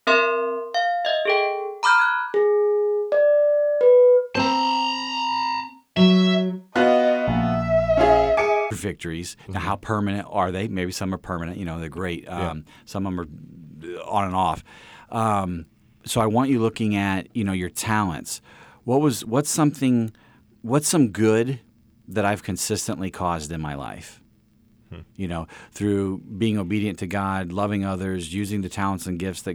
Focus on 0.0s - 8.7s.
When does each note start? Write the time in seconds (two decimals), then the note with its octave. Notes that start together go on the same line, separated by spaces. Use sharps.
0.07 C4 A#4 E5 C6
0.74 F5
1.05 D#5 E5
1.25 G#4 A4 G5
1.83 A#5 B5 D6 F6 G6
1.99 F#6 G#6
2.34 G#4
3.12 D5
3.81 B4
4.35 C4 C5 A5 A#5
5.97 F#3 E5
6.75 B3 F4 F#4 D#5
7.28 A#1 E5
7.97 C#4 F4 G#4
8.37 G#4 G#5 D6 C#7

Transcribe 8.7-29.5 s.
victories. Now, how permanent are they? Maybe some are permanent. You know, they're great. Um, Some of them are on and off. Um, so I want you looking at, you know, your talents. What was what's something, what's some good that I've consistently caused in my life? you know, through being obedient to God, loving others, using the talents and gifts that